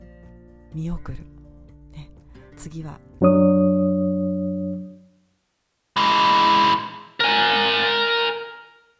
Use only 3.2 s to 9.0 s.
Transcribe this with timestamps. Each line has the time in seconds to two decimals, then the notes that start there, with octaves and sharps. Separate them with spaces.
3.21 F#2 F#3 D4 C#5 D#6
5.97 E3 G#3
7.20 A#4 G#5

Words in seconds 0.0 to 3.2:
見送る、次は